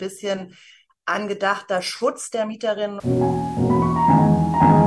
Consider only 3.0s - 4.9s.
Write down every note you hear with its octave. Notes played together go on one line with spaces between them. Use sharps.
E2 B2 A#3 C#4
G#5
E2 B2 A#3 C#4
B5
C#6
A#5
E2 D#3 G#3 G#5
A#5
E2 D#3 G#3 G#5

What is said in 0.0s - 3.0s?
bisschen angedachter Schutz der Mieterinnen